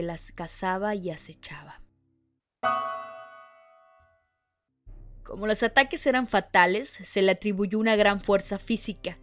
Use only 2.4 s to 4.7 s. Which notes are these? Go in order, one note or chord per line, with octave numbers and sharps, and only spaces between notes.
E5 F#5 C#6 D#6 F#6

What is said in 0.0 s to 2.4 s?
las cazaba y acechaba.